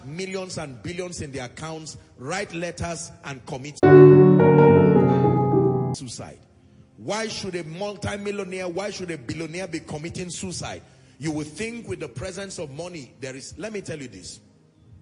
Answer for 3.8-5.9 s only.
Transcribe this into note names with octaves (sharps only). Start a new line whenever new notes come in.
D3 F#4
F#3
D3 A#4
A#4
F#2
A4
C3 G#4
E3 G#4
E3 G4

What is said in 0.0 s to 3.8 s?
millions and billions in their accounts, write letters and commit